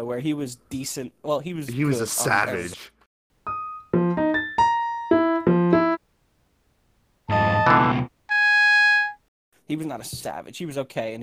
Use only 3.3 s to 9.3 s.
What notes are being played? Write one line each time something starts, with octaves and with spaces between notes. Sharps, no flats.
D#6
F3
D#4
A6
A#5
E4
F3
E4
F2 G#2 D#5 A5
C#2 B2 D3 E3
G#5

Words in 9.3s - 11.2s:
He was not a savage. He was okay, and